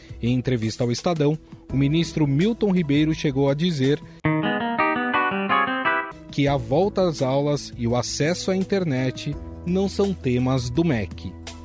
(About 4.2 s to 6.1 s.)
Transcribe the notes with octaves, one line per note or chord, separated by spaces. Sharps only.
D#3
G#3 B3
A#3
D#4 G4
B3
D4 F#4 B4
G3
C4 F4 G#4 C#5
C4
E4 G4 B4